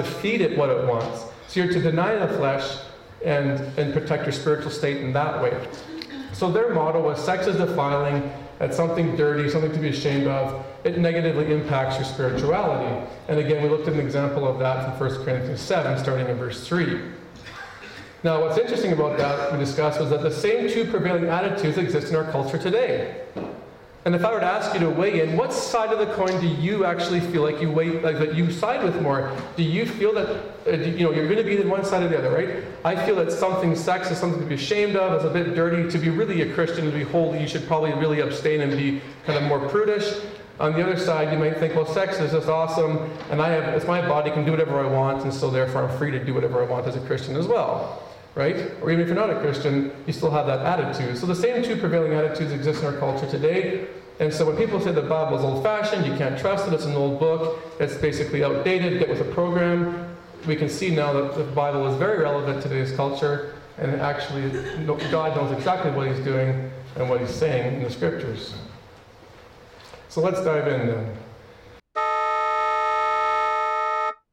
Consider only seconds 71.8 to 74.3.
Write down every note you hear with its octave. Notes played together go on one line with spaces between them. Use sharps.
A4 D#5